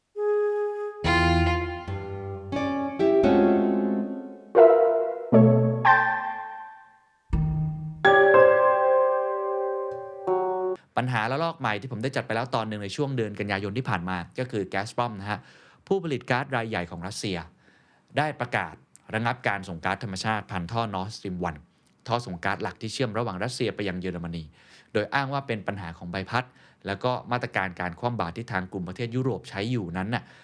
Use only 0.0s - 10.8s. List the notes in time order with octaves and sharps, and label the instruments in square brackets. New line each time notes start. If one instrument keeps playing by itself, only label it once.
[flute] G#4
[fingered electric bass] E2 [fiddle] F4 [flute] G5
[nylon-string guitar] G2
C#4 D5
E4 G4 E5
G#3 A3 C4 C#4 F4 F#4
[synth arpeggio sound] F4 F#4 A#4 B4 E5 F5
B2 A3 A4 C#5
G5 A5 C6 G6 A6
[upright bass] D#3
[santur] G4 C#5 D5 [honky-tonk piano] G#6
[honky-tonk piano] C5
[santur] F#3